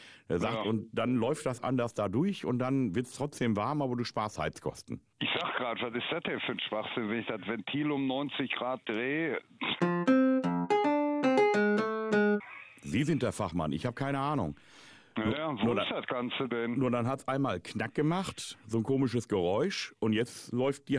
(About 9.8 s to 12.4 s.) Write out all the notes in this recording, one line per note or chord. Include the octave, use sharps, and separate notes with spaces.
F3
C4
F2
G#4
D4
C4
G#4
G#3
A3
G#3